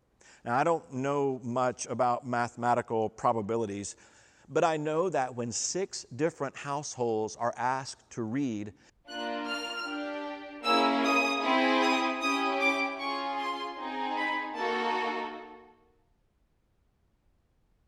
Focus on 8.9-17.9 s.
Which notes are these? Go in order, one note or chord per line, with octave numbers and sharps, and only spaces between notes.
A#3 D4 F4 F#6
F6
D4 G4
A#3 C#4 E4 G#4 E6
D#6
C4 E4 G#4
D#6
C#4 E4 G4 D#6
D6
C#4 F4 G#4 C#6
C6
C4 D#4 G#4
B5
A#3 D#4 F#4 A4 A5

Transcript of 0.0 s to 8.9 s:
Now, I don't know much about mathematical probabilities, but I know that when six different households are asked to read